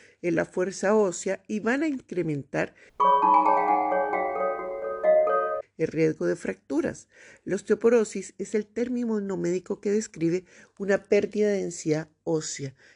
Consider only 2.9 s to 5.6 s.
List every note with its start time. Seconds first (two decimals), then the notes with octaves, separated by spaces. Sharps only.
3.00 G#4 B5 C#6
3.04 C#5
3.22 D#4 A5 B5
3.34 G#5 A#5
3.45 G#4 C#5 G5 A5
3.57 F5 G5
3.68 D#4 F#5 G#5
3.91 G#4 C#5
4.13 F#4 F5 G5
4.35 A4 C#5
4.59 F#4
4.82 A4 C#5
5.04 F#4 D#5 F5
5.27 A4 C#5